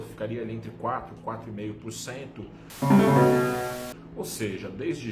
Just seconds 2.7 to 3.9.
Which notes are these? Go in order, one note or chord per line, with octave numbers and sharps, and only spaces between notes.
C#3
G2
A3
C#3
B2